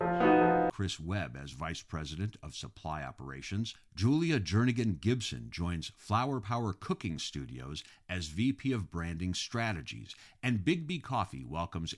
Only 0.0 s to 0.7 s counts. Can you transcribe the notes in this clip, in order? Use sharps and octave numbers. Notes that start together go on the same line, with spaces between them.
F3
B3 D#4 F#4
F3